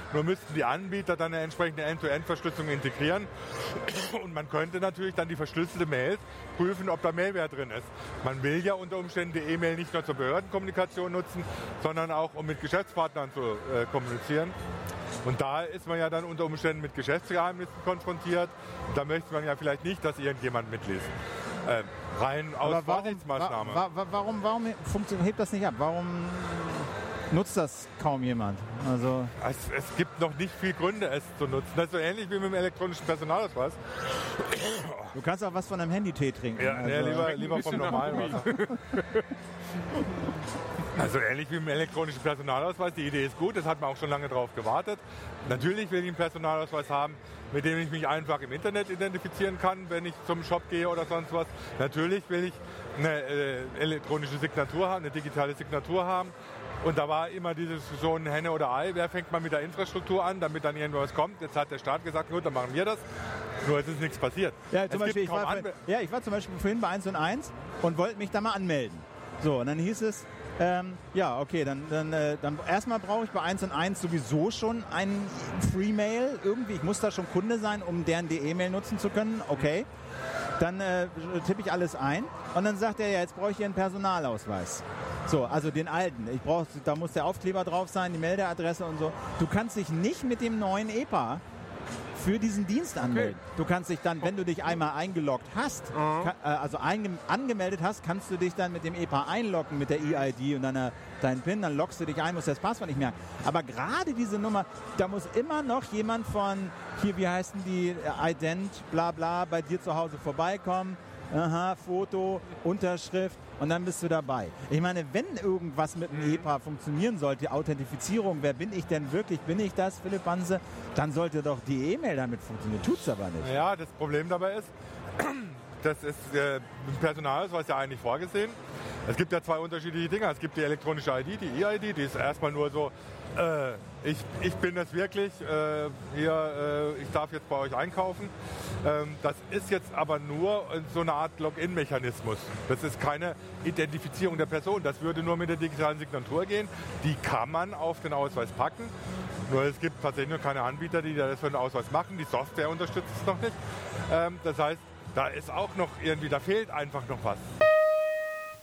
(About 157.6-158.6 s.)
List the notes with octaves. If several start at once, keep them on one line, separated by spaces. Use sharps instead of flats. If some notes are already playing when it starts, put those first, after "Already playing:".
D#5